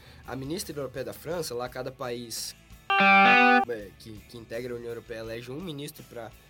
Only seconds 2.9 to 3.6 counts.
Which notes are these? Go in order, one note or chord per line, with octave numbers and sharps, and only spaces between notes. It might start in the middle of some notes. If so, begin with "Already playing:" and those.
Already playing: G4
G3
B3